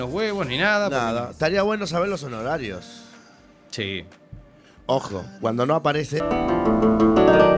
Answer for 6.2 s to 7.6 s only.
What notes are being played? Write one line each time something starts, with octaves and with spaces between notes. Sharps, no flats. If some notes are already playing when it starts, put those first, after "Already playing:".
Already playing: E3 D4
G3 B3
F3
A2
A2
A2
F#3 D4
D#4
D#3
D4